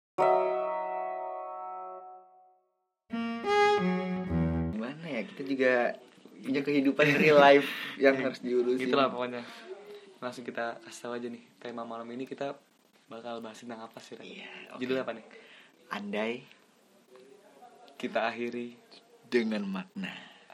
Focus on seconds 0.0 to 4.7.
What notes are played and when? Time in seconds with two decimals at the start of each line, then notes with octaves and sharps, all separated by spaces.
0.18 F#3 D#5 E5
3.12 A#3
3.47 G#4
3.81 F#3
4.28 E2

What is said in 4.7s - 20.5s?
Gimana ya? Kita juga punya kehidupan real life yang harus diurusin. Gitulah pokoknya. Langsung kita kasih tahu aja nih tema malam ini kita bakal bahas tentang apa sih? Iya, oke. Judulnya apa nih? Andai Kita akhiri dengan makna.